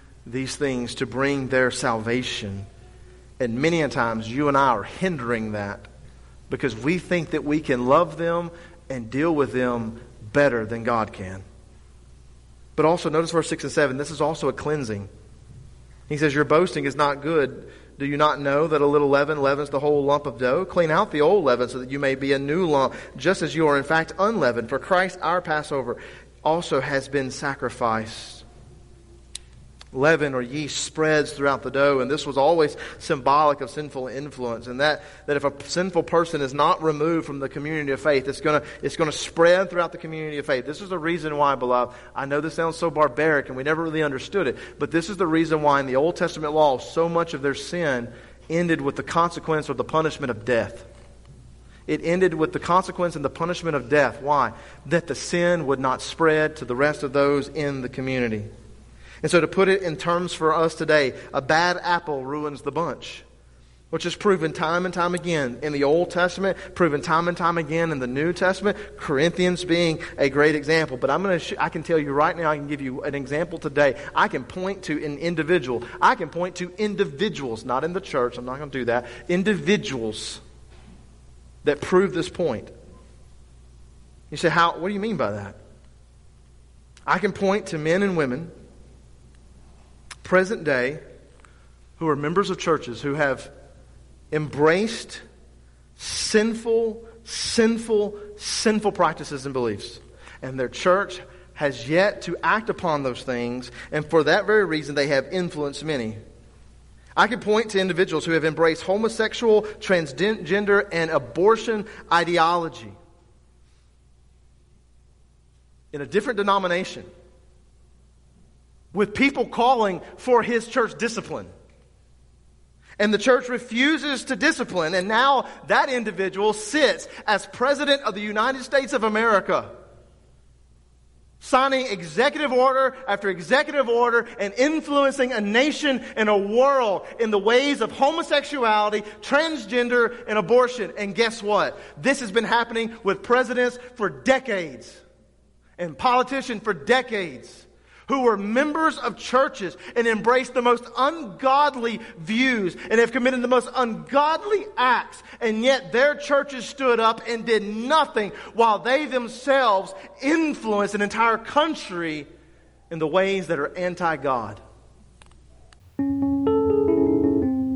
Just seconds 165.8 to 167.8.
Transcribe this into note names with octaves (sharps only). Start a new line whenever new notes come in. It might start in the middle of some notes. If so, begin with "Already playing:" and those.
C#4
C#4
A4
G#4
E4
C#4
D#4
C#4
C4